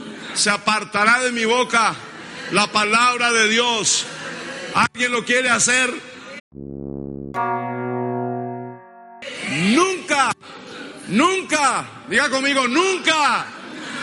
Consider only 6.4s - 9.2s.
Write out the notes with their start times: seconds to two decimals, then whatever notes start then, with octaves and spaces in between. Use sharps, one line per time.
6.54 C#2
7.34 B2 F#3 A#3